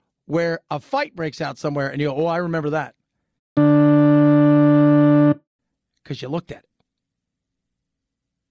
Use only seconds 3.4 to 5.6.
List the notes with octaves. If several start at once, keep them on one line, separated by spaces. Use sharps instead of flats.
D3 D4